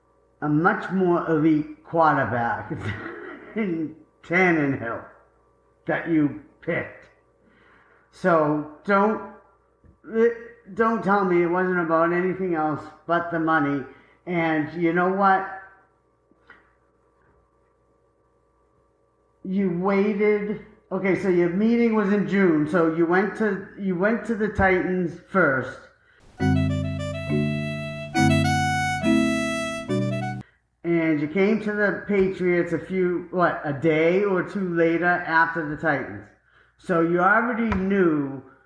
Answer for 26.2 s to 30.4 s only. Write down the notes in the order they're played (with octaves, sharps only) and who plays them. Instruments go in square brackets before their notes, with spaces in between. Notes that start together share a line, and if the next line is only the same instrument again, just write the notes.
[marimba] F#2 D3 G3 C4 F#4 [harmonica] F#5
[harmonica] E5
D5
E5
D5
E5
[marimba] D3 A3 D4 F#4
[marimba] F#2 D3 A3 C4 E4 [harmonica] F#5
[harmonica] E5
F#5
[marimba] F#3 A3 C4 E4 [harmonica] E5
[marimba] B2 G3 D4 F#4 [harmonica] D5
[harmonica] D5
E5
F#5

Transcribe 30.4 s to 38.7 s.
and you came to the Patriots a few, what, a day or two later after the Titans. So you already knew